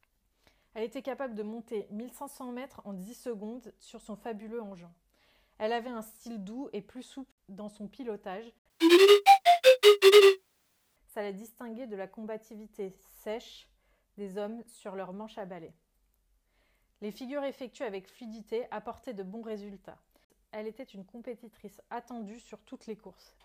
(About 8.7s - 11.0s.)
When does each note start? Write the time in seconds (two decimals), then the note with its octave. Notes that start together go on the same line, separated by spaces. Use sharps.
8.81 E4
8.89 F4
8.98 G4
9.07 G#4
9.27 G5
9.46 F5
9.64 C5
9.84 G#4
10.02 G4
10.12 G#4
10.21 G4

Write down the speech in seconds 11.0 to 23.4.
ça la distinguait de la combativité sèche des hommes sur leur manche à balai. Les figures effectuées avec fluidité apportaient de bons résultats. Elle était une compétitrice attendue sur toutes les courses.